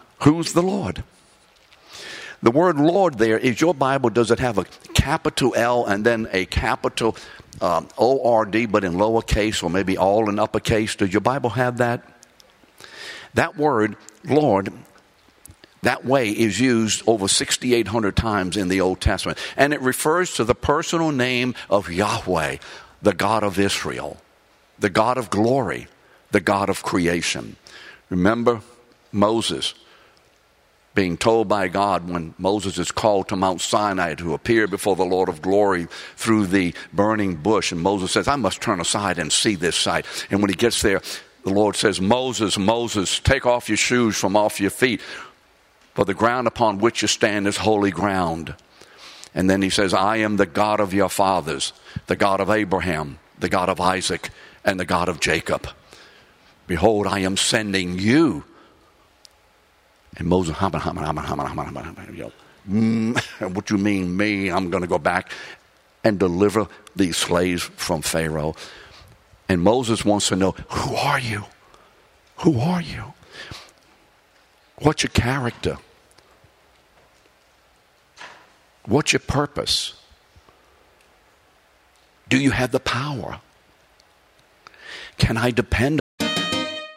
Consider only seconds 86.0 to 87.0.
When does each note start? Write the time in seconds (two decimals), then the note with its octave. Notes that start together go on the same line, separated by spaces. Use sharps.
86.20 A#3 D4 D#5
86.36 A#3 D4
86.52 C4 D#4